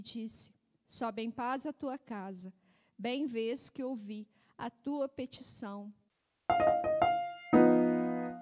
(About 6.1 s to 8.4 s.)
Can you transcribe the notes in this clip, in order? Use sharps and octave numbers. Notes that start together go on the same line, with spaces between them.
F5
D#5
F5
D#5
F5
F3 B3 D#4